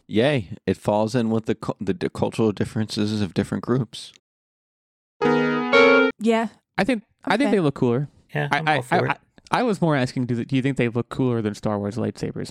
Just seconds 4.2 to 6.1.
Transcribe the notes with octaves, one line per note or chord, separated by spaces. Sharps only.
D#3 B3 G#4 A#4
C4 A4 A#4 C#5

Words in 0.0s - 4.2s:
Yay. It falls in with the the, the cultural differences of different groups.